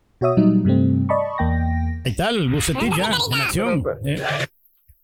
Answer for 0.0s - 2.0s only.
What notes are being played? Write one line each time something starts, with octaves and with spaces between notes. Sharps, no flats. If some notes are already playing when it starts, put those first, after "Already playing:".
B2 F#4 C#5 E5 D#6
A#2 F#3 G3 D#4
G2 C3 G3 A3 C4
D5 D#5 A5 B5 C#6
E2 A#3 G5 A#6